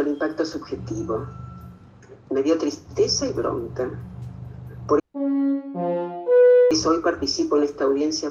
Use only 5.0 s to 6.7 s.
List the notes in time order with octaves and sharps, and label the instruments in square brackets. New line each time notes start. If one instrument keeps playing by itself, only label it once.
[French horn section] C#4
F3
B4